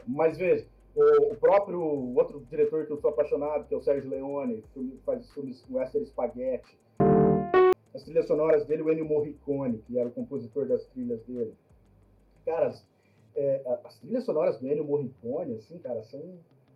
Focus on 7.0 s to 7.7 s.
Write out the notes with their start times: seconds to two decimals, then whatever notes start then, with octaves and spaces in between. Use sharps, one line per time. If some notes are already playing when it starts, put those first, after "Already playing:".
Already playing: D#2 D3 G3 F4
7.54 F#4